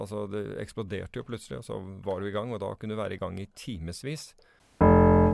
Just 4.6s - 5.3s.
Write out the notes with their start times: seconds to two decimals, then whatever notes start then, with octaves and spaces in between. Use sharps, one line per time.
4.81 F1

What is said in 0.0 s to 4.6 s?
Altså Det eksploderte jo plutselig, og så var du i gang. Og da kunne du være i gang i timevis.